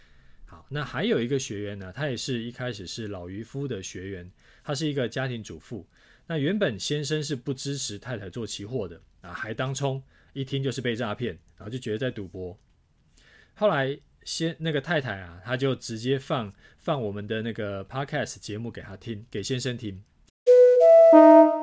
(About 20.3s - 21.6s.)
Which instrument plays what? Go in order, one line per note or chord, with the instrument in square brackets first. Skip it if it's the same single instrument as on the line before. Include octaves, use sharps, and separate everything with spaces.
[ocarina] B4
E5
[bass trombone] D#4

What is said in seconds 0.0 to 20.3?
好，那还有一个学员呢，他也是一开始是老渔夫的学员，他是一个家庭主妇。那原本先生是不支持太太做期货的啊，还当冲，一听就是被诈骗，然后就觉得在赌博。后来。先那个太太啊，她就直接放放我们的那个 podcast 节目给他听，给先生听，